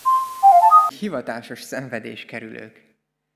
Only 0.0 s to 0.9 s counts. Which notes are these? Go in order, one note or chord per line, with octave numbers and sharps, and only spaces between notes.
C6
G5
F5
A5
D#6